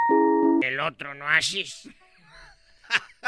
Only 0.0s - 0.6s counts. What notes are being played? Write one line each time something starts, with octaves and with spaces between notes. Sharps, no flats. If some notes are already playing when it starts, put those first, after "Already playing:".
Already playing: A#5 A#6
C#4 E4 G#4
C#4 E4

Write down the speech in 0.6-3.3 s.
el otro no haces.